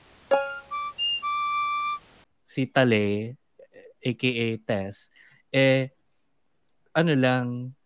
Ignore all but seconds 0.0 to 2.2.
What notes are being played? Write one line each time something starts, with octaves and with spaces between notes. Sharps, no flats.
C#5 G#5 F6
D6
F7
D6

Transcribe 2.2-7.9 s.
si Tale aka Tess eh ano lang